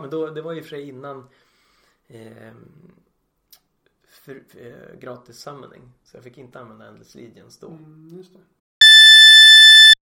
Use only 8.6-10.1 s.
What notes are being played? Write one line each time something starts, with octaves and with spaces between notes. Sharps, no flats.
A6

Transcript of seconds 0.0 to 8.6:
Men då, det var ju för sig innan ehm, för, eh, gratis summoning. Så jag fick inte använda Endless Legions då. Mm.